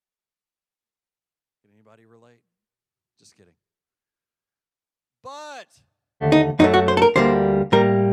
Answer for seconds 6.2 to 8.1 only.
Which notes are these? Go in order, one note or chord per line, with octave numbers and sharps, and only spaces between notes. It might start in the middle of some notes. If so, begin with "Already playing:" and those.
Already playing: D#2 D3 A3
D#4
F#2 F#3 A3 D#4
F#4
C5
A4
A#4
D2 D3 G3 A#3 C5
A2 G3 A#3 A#4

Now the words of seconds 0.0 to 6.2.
Can anybody relate? Just kidding. But